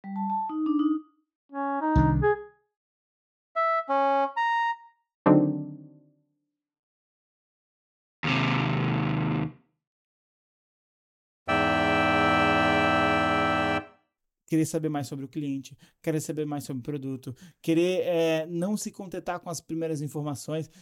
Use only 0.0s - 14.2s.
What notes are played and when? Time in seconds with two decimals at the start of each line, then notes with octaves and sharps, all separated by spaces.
0.04 G3
0.16 A5
0.30 A5
0.49 D#4
0.66 D4
0.79 D#4
1.52 C#4
1.81 D#4
1.95 C2 D#3 D4
2.23 G#4
3.56 E5
3.89 C#4
4.37 A#5
5.26 D3 D#3 F#3 C4 D4
8.24 D#2 C3
11.48 E2 G#2 D5 E5 G5 E6